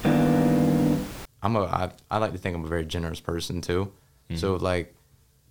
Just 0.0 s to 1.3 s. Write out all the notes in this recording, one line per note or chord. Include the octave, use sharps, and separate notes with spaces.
G2 D#3 E3 A#3 B3 D4